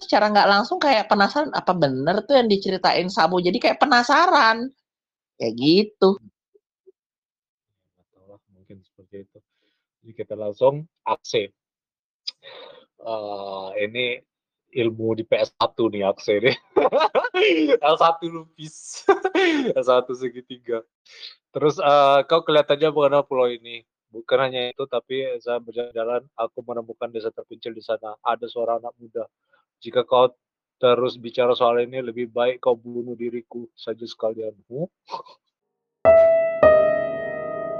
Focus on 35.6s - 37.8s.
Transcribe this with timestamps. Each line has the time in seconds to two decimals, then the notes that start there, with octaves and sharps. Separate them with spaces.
36.05 E5
36.63 D#5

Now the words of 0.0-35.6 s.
secara nggak langsung kayak penasaran apa bener tuh yang diceritain Sabu? Jadi kayak penasaran. Kayak gitu. Mungkin seperti itu. Jadi kita langsung akses uh, ini ilmu di PS1 nih Akse nih. L1 lupis. L1 segitiga. Terus uh, kau kelihatannya mengenal pulau ini. Bukan hanya itu, tapi saat berjalan, aku menemukan desa terpencil di sana. Ada suara anak muda. Jika kau terus bicara soal ini lebih baik kau bunuh diriku saja sekalian.